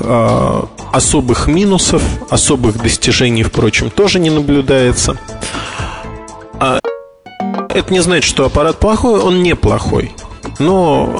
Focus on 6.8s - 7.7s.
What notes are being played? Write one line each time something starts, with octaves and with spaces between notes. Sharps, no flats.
A#4 C#5
F#5
G3 A#3 F#5
F3 G4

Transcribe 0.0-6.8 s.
а, особых минусов, особых достижений, впрочем, тоже не наблюдается. А